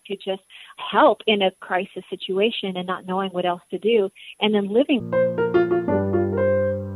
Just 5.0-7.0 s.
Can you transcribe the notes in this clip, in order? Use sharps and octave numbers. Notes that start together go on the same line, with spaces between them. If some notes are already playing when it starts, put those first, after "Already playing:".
Already playing: A#2 F3
C5
A#4
F4
F4
G2 G3 D4
F4
A#4
C5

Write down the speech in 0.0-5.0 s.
to just help in a crisis situation and not knowing what else to do and then living